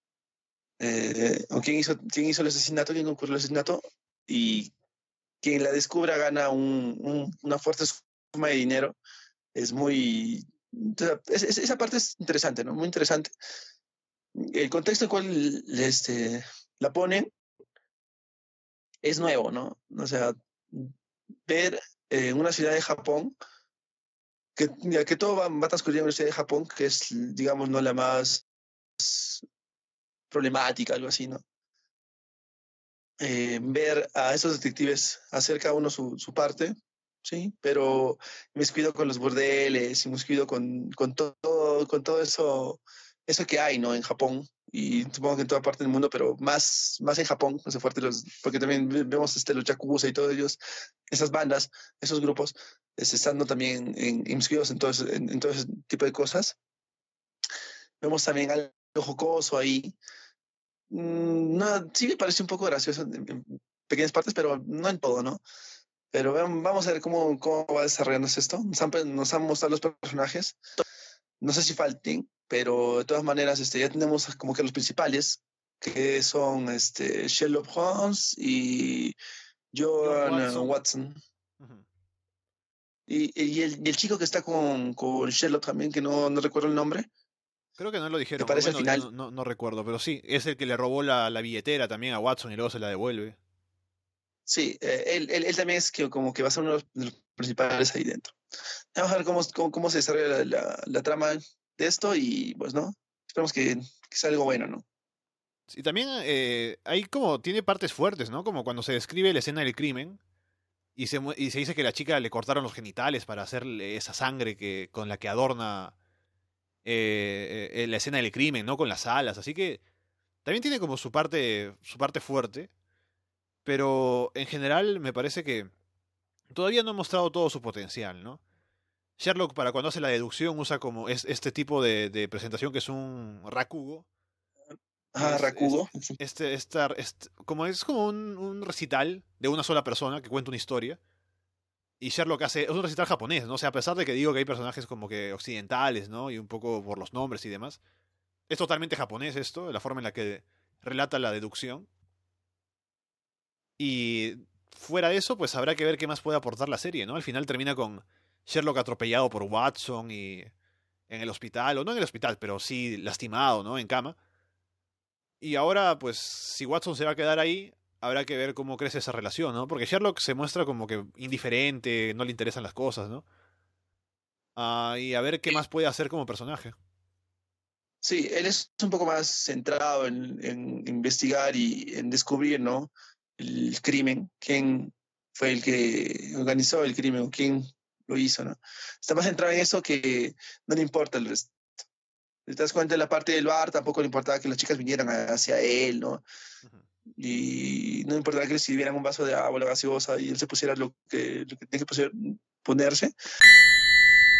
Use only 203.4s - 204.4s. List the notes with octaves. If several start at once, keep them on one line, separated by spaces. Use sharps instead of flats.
A6 B6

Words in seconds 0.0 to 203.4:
eh, o quién hizo, quién hizo el asesinato, quién ocurrió el asesinato y quien la descubra gana un, un, una fuerte suma de dinero. Es muy... Es, es, esa parte es interesante, ¿no? Muy interesante. El contexto en cual este, la ponen es nuevo, ¿no? O sea, ver en una ciudad de Japón, que, que todo va, va transcurriendo en una ciudad de Japón, que es, digamos, no la más problemática, algo así, ¿no? Eh, ver a esos detectives hacer cada uno su, parte, sí, pero me cuido con los bordeles, me cuido con, con todo, con todo eso, eso que hay, ¿no? En Japón, y supongo que en toda parte del mundo, pero más, más en Japón, más fuerte los, porque también vemos este, los yakuza y todos ellos, esas bandas, esos grupos, este, estando también en, inscritos en todo, ese, en, en, todo ese tipo de cosas. Vemos también algo jocoso ahí. Mm, no, sí me parece un poco gracioso en, en, pequeñas partes, pero no en todo, ¿no? Pero vamos a ver cómo, cómo va desarrollándose esto. Nos han, nos han mostrado los personajes. No sé si falten, pero de todas maneras este, ya tenemos como que los principales, que son este, Sherlock Holmes y John Watson. Watson. Uh -huh. y, y, el, y, el, chico que está con, con Sherlock también, que no, no, recuerdo el nombre. Creo que no lo dijeron. Parece bueno, al final. No, no, recuerdo, pero sí, es el que le robó la, la, billetera también a Watson y luego se la devuelve. Sí, eh, él, él, él, también es que como que va a ser uno de los principales ahí dentro. Vamos a ver cómo, cómo, cómo se desarrolla la, la, la trama de esto y pues no, esperemos que, que sea algo bueno, ¿no? Y también eh, hay como, tiene partes fuertes, ¿no? Como cuando se describe la escena del crimen y se, y se dice que la chica le cortaron los genitales para hacerle esa sangre que, con la que adorna eh, eh, la escena del crimen, ¿no? Con las alas, así que también tiene como su parte, su parte fuerte, pero en general me parece que todavía no ha mostrado todo su potencial, ¿no? Sherlock, para cuando hace la deducción, usa como es, este tipo de, de, presentación que es un rakugo. Ah, rakugo. Es, este, este, este, como es como un, un, recital de una sola persona que cuenta una historia. Y Sherlock hace, es un recital japonés, ¿no? O sea, a pesar de que digo que hay personajes como que occidentales, ¿no? Y un poco por los nombres y demás. Es totalmente japonés esto, la forma en la que relata la deducción. Y fuera de eso, pues habrá que ver qué más puede aportar la serie, ¿no? Al final termina con Sherlock atropellado por Watson y en el hospital, o no en el hospital, pero sí lastimado, ¿no? En cama. Y ahora, pues, si Watson se va a quedar ahí, habrá que ver cómo crece esa relación, ¿no? Porque Sherlock se muestra como que indiferente, no le interesan las cosas, ¿no? Uh, y a ver qué más puede hacer como personaje. Sí, él es un poco más centrado en, en investigar y en descubrir, ¿no? El crimen, quién fue el que organizó el crimen o quién lo hizo, ¿no? Está más centrado en eso que no le importa el resto. Si te das cuenta, en la parte del bar tampoco le importaba que las chicas vinieran hacia él, ¿no? Uh -huh. Y no importaba que le sirvieran un vaso de agua, la gaseosa, y él se pusiera lo que, lo que tenía que ponerse.